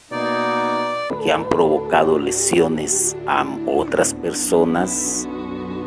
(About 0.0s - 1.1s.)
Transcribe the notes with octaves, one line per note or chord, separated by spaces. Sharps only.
B2 A#3 D#4 D5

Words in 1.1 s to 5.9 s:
que han provocado lesiones a otras personas,